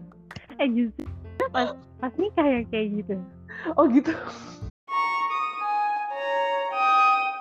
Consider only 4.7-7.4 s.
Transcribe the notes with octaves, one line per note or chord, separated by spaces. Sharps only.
A#5 C#6
D#6
G#5
C#5 A#5
G5 D#6